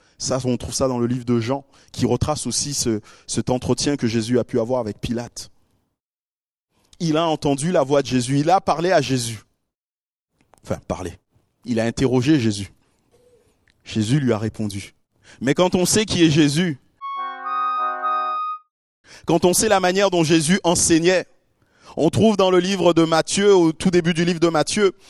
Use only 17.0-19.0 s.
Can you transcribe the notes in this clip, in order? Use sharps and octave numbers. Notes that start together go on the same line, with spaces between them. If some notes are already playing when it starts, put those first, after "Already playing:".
Already playing: C#6
C4 F#4
D#6
C4 D#4 F#4
D#6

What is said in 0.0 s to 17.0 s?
Ça, on trouve ça dans le livre de Jean, qui retrace aussi ce, cet entretien que Jésus a pu avoir avec Pilate. Il a entendu la voix de Jésus, il a parlé à Jésus. Enfin, parlé. Il a interrogé Jésus. Jésus lui a répondu. Mais quand on sait qui est Jésus,